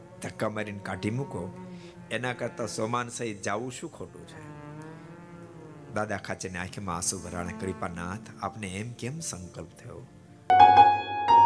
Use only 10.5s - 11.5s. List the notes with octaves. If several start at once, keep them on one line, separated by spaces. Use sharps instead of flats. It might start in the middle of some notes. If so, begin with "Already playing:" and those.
Already playing: F#5
G#5
G#5
A#5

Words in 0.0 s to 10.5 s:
ધક્કા મારીને કાઢી મૂકો. એના કરતા સોમાન સહિત જાવું શું ખોટું છે? દાદા ખાચેને આંખમાં આંસુ ભરાણે કૃપાનાથ, આપને એમ કેમ સંકલ્પ થયો?